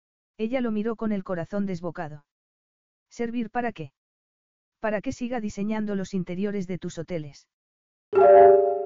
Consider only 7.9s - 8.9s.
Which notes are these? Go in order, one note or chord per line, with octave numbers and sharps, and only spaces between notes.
G4 G#4 D5 F5 G#5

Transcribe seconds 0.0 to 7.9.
Ella lo miró con el corazón desbocado. ¿Servir para qué? Para que siga diseñando los interiores de tus hoteles.